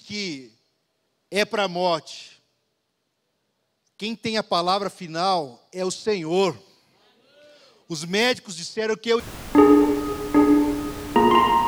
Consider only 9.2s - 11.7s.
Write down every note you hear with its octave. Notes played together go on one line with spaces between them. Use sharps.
D4 G#4
D4 G#4
A#3 F4 G#4 A#5
C6
A#5